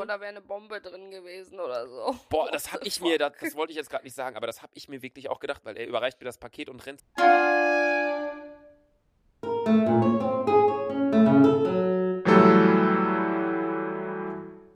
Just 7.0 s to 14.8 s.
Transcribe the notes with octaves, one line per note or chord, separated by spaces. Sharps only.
D4 F4 F5 F#5 G#5
A#4
A3
A#2
C#5
C4
G#4
C#5
C#4
A3
C#3
A4
F#3
A2 E3 F#3 G3 A3 A4